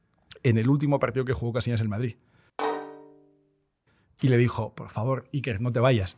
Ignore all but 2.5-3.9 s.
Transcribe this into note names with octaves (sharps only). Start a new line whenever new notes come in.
D3 G3 D#4